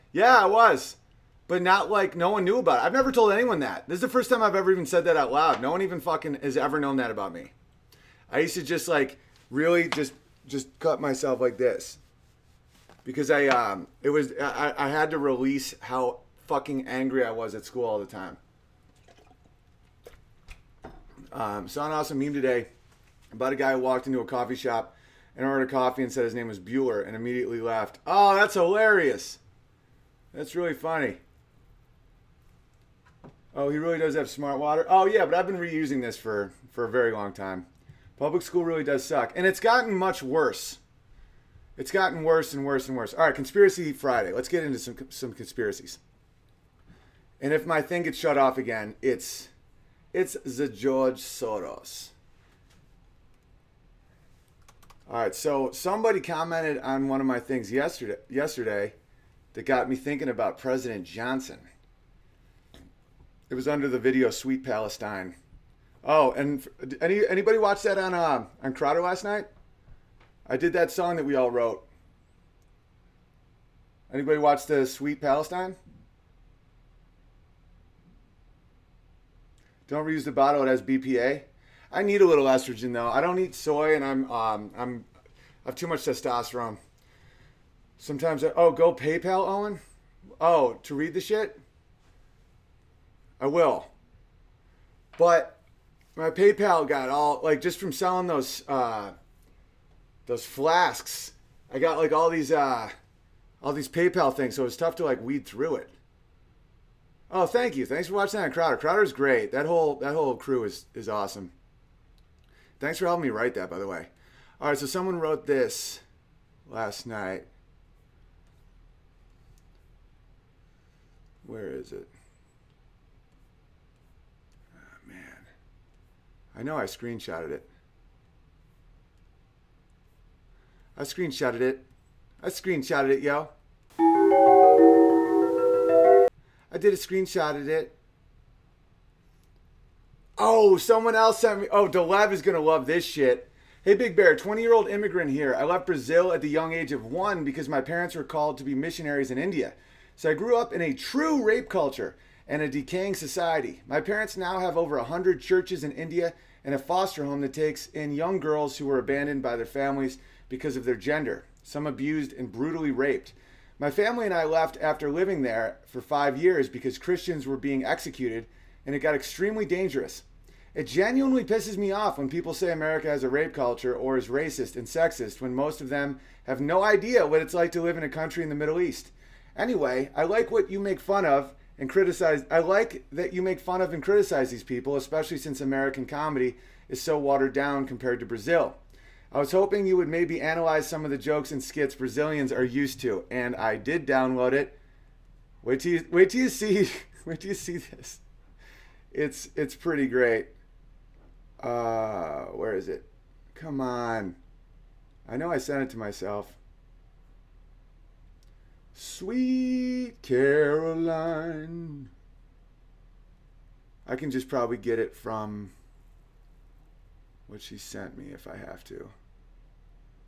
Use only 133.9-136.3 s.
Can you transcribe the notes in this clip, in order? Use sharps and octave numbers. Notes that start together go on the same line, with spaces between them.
E4 G#5
G4
C#5 G5
G4 F#5
A#4
E4
E4
E4
G4
B4
B4
B4
B4 E5
G4 F5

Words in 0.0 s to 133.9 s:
Yeah, I was. But not like no one knew about it. I've never told anyone that. This is the first time I've ever even said that out loud. No one even fucking has ever known that about me. I used to just like really just just cut myself like this because I um it was I, I had to release how fucking angry I was at school all the time. Um, saw an awesome meme today about a guy who walked into a coffee shop and ordered a coffee and said his name was Bueller and immediately laughed. Oh, that's hilarious. That's really funny. Oh, he really does have smart water. Oh yeah, but I've been reusing this for for a very long time. Public school really does suck, and it's gotten much worse. It's gotten worse and worse and worse. All right, conspiracy Friday. Let's get into some some conspiracies. And if my thing gets shut off again, it's it's the George Soros. All right, so somebody commented on one of my things yesterday yesterday that got me thinking about President Johnson. It was under the video "Sweet Palestine." Oh, and any anybody watch that on uh, on Crowder last night? I did that song that we all wrote. Anybody watch the "Sweet Palestine"? Don't reuse the bottle; it has BPA. I need a little estrogen though. I don't eat soy, and I'm um, I'm I have too much testosterone. Sometimes I, oh go PayPal Owen. Oh to read the shit. I will. But my PayPal got all like just from selling those uh, those flasks. I got like all these uh, all these PayPal things, so it's tough to like weed through it. Oh, thank you. Thanks for watching that Crowder. Crowder's great. That whole that whole crew is is awesome. Thanks for helping me write that, by the way. All right, so someone wrote this last night. Where is it? Oh, man. I know I screenshotted it. I screenshotted it. I screenshotted it, yo.